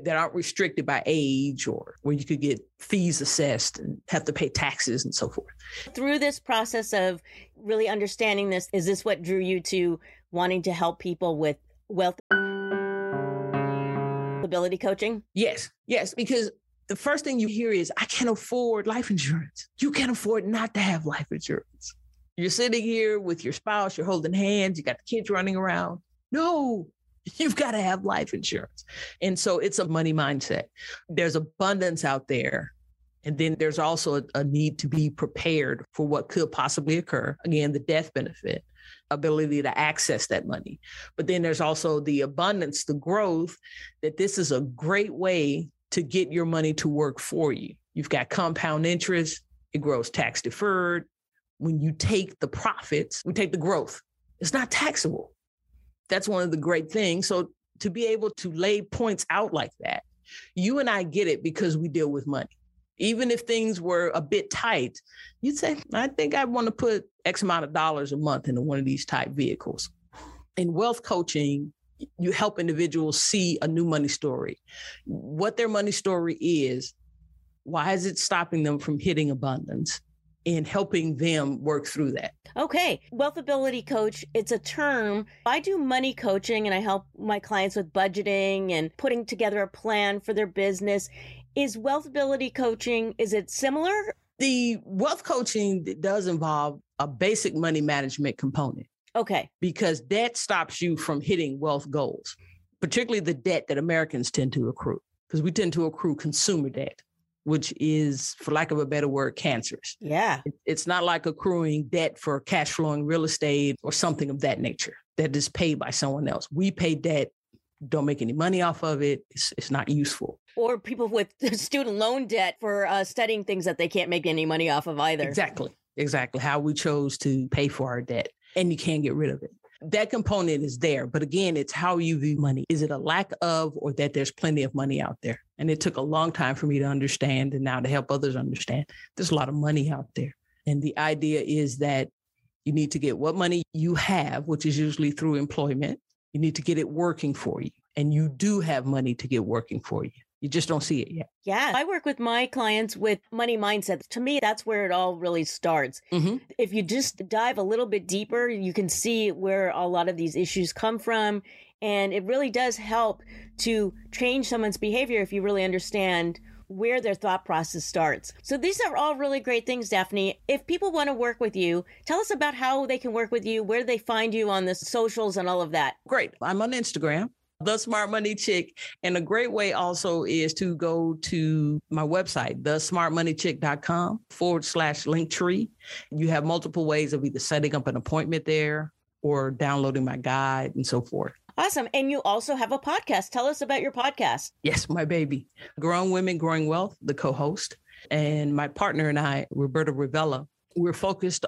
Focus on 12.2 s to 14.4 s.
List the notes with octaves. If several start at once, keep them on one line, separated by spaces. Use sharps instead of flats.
G3 F#6
G3
C#3
C#3
C#3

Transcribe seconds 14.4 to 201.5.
ability coaching? Yes, yes, because the first thing you hear is, I can't afford life insurance. You can't afford not to have life insurance. You're sitting here with your spouse, you're holding hands, you got the kids running around. No, You've got to have life insurance. And so it's a money mindset. There's abundance out there. And then there's also a, a, need to be prepared for what could possibly occur. Again, the death benefit, ability to access that money. But then there's also the abundance, the growth that this is a great way to get your money to work for you. You've got compound interest, it grows tax deferred. When you take the profits, we take the growth. It's not taxable that's one of the great things. So to be able to lay points out like that, you and I get it because we deal with money. Even if things were a bit tight, you'd say, I think I want to put X amount of dollars a month into one of these type vehicles. In wealth coaching, you help individuals see a new money story, what their money story is. Why is it stopping them from hitting abundance? In helping them work through that. Okay. Wealth ability coach, it's a term. I do money coaching and I help my clients with budgeting and putting together a plan for their business. Is wealth ability coaching, is it similar? The wealth coaching does involve a basic money management component. Okay. Because debt stops you from hitting wealth goals, particularly the debt that Americans tend to accrue, because we tend to accrue consumer debt which is, for lack of a better word, cancerous. Yeah. It's not like accruing debt for cash flowing real estate or something of that nature that is paid by someone else. We pay debt, don't make any money off of it. It's, it's not useful. Or people with student loan debt for uh, studying things that they can't make any money off of either. Exactly. Exactly. How we chose to pay for our debt and you can't get rid of it that component is there. But again, it's how you view money. Is it a lack of, or that there's plenty of money out there? And it took a long time for me to understand and now to help others understand there's a lot of money out there. And the idea is that you need to get what money you have, which is usually through employment. You need to get it working for you. And you do have money to get working for you. You just don't see it yet. Yeah. I work with my clients with money mindsets. To me, that's where it all really starts. Mm-hmm. If you just dive a little bit deeper, you can see where a lot of these issues come from. And it really does help to change someone's behavior if you really understand where their thought process starts. So these are all really great things, Daphne. If people want to work with you, tell us about how they can work with you, where they find you on the socials and all of that. Great. I'm on Instagram the Smart Money Chick. And a great way also is to go to my website, thesmartmoneychick.com forward slash link tree. You have multiple ways of either setting up an appointment there or downloading my guide and so forth. Awesome. And you also have a podcast. Tell us about your podcast. Yes, my baby. Grown Women, Growing Wealth, the co host. And my partner and I, Roberta Rivella. we're focused